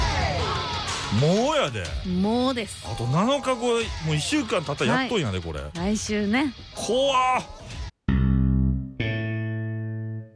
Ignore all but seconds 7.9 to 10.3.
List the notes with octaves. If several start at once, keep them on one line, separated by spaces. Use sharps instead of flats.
C2
A2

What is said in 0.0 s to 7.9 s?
もうやで。もうです。あと7日後もう1週間経ったらやっとんやでこれ。来週ね。怖っ